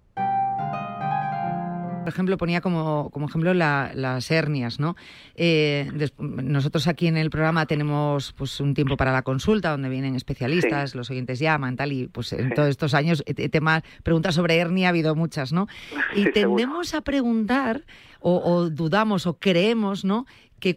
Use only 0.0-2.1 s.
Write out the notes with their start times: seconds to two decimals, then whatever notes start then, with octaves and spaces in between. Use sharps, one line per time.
0.17 B2 G3 G5
0.58 D3 G#3 F5
0.73 D#5
1.00 D3 G3 G5
1.11 G#5
1.21 G5
1.32 F5
1.42 D3 F3 G#3
1.83 C3
1.88 G3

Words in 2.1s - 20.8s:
ejemplo, ponía como, como ejemplo las hernias, ¿no? Eh, nosotros aquí en el programa tenemos pues un tiempo para la consulta donde vienen especialistas, los oyentes llaman, tal, y pues en todos estos años eh, eh, temas, preguntas sobre hernia ha habido muchas, ¿no? Y tendemos a preguntar, o, o, dudamos, o creemos, ¿no? Que